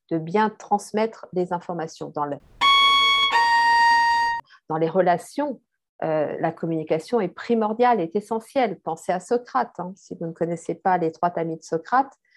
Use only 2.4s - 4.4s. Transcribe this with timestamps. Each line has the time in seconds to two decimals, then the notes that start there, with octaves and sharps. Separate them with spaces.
2.61 C#6
3.33 A#5